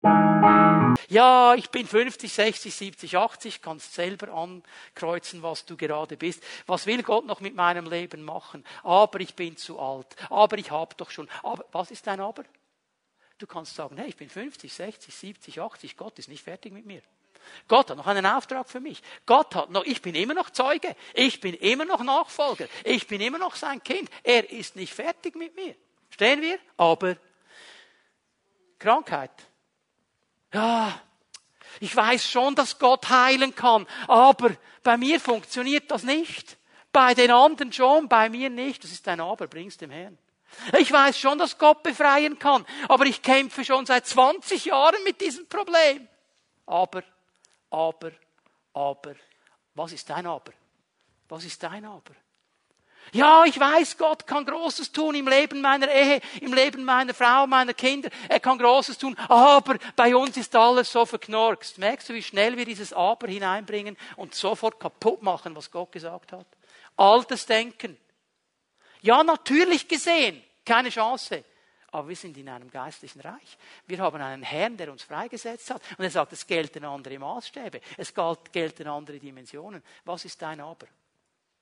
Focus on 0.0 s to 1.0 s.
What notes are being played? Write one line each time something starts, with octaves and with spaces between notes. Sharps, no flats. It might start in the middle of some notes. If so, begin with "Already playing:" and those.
E3 G#3 D#4 G#4
E3 G#3 D#4 G#4
B2